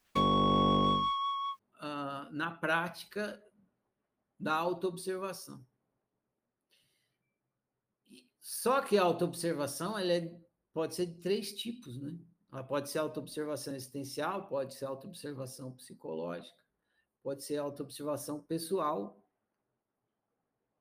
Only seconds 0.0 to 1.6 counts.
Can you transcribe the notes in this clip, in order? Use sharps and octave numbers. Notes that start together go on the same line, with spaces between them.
G1 C#6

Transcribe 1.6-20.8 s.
uh, na prática da autoobservação. Só que a autoobservação ela é, pode ser de três tipos, né? Ela pode ser autoobservação existencial, pode ser autoobservação psicológica, pode ser autoobservação pessoal